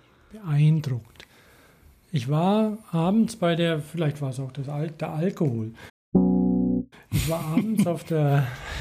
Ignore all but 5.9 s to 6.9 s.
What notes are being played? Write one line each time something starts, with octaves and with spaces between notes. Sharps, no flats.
B1 F#3 B3 C#4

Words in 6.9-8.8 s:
Ich war abends auf der